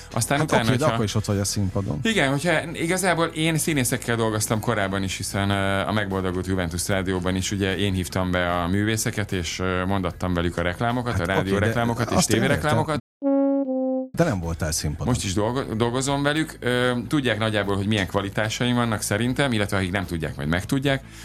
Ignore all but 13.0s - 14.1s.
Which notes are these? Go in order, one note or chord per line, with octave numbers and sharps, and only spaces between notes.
C#4
C4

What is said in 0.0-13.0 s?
Aztán Hát utána, oké, hogyha... akkor is ott vagy a színpadon. Igen, hogyha igazából én színészekkel dolgoztam korábban is, hiszen a megboldogult Juventus rádióban is ugye én hívtam be a művészeket, és mondattam velük a reklámokat, hát a rádió Oké, reklámokat és tévéreklámokat.